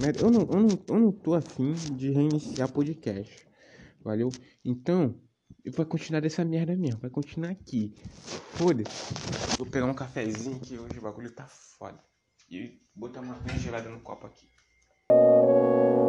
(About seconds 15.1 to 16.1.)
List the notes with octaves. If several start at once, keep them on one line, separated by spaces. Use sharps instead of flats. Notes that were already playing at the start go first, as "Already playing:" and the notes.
Already playing: B2 A#3 C#4 D#5
C#5